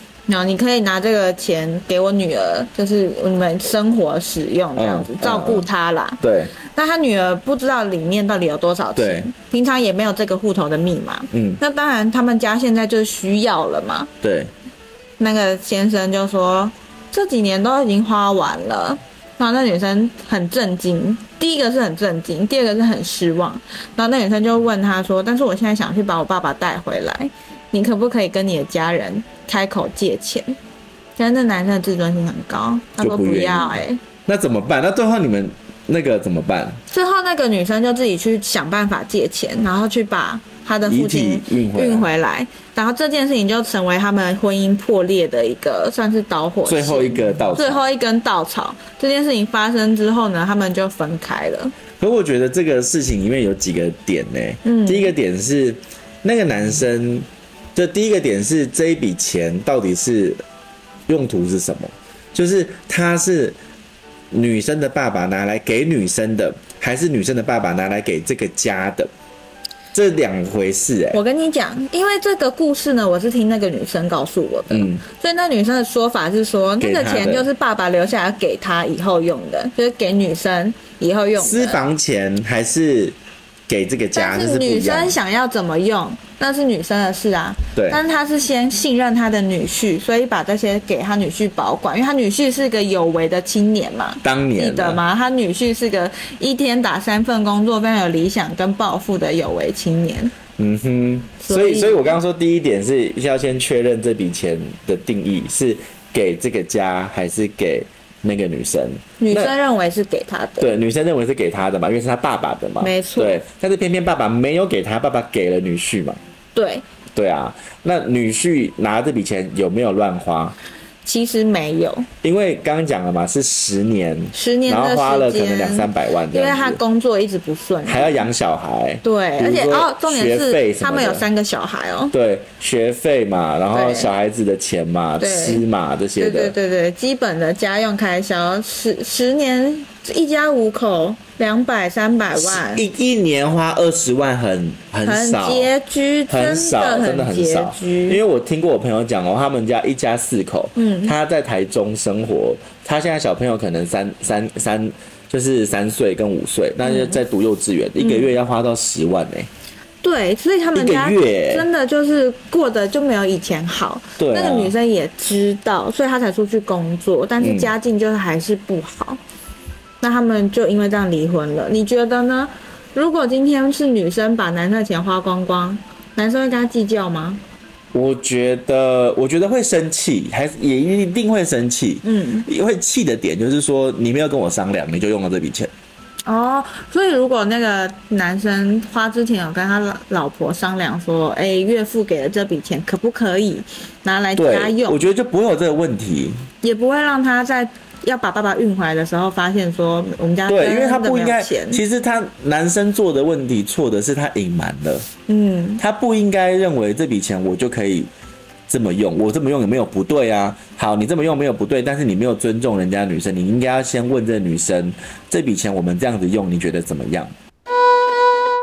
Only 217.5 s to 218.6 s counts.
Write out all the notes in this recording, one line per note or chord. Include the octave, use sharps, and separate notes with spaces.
B4
B4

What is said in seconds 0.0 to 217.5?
然后你可以拿这个钱给我女儿，就是你们生活使用这样子，嗯、照顾她啦。对。那他女儿不知道里面到底有多少钱，平常也没有这个户头的密码。嗯。那当然，他们家现在就是需要了嘛。对。那个先生就说，这几年都已经花完了。然后那女生很震惊，第一个是很震惊，第二个是很失望。然后那女生就问他说：“但是我现在想去把我爸爸带回来，你可不可以跟你的家人开口借钱？”但是那男生的自尊心很高，他说不要、欸。哎，那怎么办？那最后你们那个怎么办？最后那个女生就自己去想办法借钱，然后去把。他的父亲运回来，然后这件事情就成为他们婚姻破裂的一个算是导火线，最后一个稻草，最后一根稻草。这件事情发生之后呢，他们就分开了。可我觉得这个事情里面有几个点呢？嗯，第一个点是那个男生，就第一个点是这一笔钱到底是用途是什么？就是他是女生的爸爸拿来给女生的，还是女生的爸爸拿来给这个家的？这两回事哎、欸，我跟你讲，因为这个故事呢，我是听那个女生告诉我的，嗯，所以那女生的说法是说，那个钱就是爸爸留下来给她以后用的，就是给女生以后用的。私房钱还是？给这个家，但是女生想要怎么用，那是女生的事啊。对，但是他是先信任他的女婿，所以把这些给他女婿保管，因为他女婿是个有为的青年嘛。当年记得吗？他女婿是个一天打三份工作，非常有理想跟抱负的有为青年。嗯哼，所以，所以我刚刚说第一点是要先确认这笔钱的定义是给这个家还是给。那个女生，女生认为是给他的，对，女生认为是给他的嘛，因为是他爸爸的嘛，没错。对，但是偏偏爸爸没有给他，爸爸给了女婿嘛。对，对啊，那女婿拿这笔钱有没有乱花？其实没有，因为刚刚讲了嘛，是十年，十年，然后花了可能两三百万，因为他工作一直不顺，还要养小孩，对，而且哦，重点是他们有三个小孩哦，对，学费嘛，然后小孩子的钱嘛，吃嘛这些的，对对对，基本的家用开销，十十年一家五口。两百三百万，一一年花二十万很很少，很拮据，很少，真的很少。因为我听过我朋友讲哦，他们家一家四口，嗯，他在台中生活，他现在小朋友可能三三三，就是三岁跟五岁，那就在读幼稚园，一个月要花到十万呢。对，所以他们家真的就是过得就没有以前好。对，那个女生也知道，所以她才出去工作，但是家境就是还是不好。那他们就因为这样离婚了，你觉得呢？如果今天是女生把男生的钱花光光，男生会跟他计较吗？我觉得，我觉得会生气，还也一定会生气。嗯，会气的点就是说，你没有跟我商量，你就用了这笔钱。哦，所以如果那个男生花之前有跟他老老婆商量说，哎，岳父给了这笔钱，可不可以拿来家用？我觉得就不会有这个问题，也不会让他在。要把爸爸运回来的时候，发现说我们家对，因为他不应该。其实他男生做的问题错的是他隐瞒了，嗯，他不应该认为这笔钱我就可以这么用，我这么用有没有不对啊？好，你这么用没有不对，但是你没有尊重人家女生，你应该要先问这个女生，这笔钱我们这样子用，你觉得怎么样？